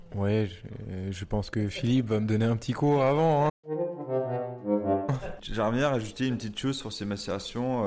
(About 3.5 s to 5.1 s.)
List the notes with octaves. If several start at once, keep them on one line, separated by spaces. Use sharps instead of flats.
D#3
F3
D3
C3
B2
G#2
G2